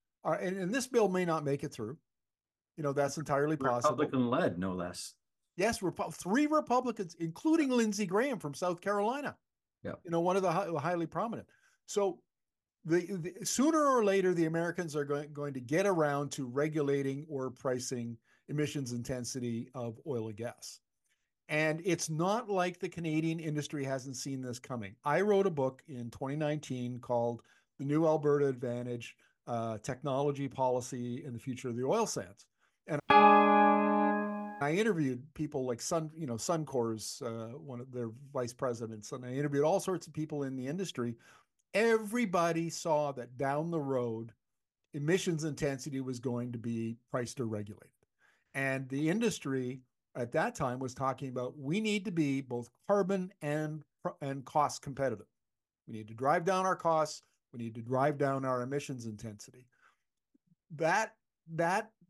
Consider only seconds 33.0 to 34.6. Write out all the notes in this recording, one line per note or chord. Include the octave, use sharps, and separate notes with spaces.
G#3 D4 G#4 G#5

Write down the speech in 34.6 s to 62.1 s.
I interviewed people like Sun, you know, Suncor's uh, one of their vice presidents, and I interviewed all sorts of people in the industry. Everybody saw that down the road, emissions intensity was going to be priced or regulated. And the industry at that time was talking about we need to be both carbon and and cost competitive. We need to drive down our costs. We need to drive down our emissions intensity. That that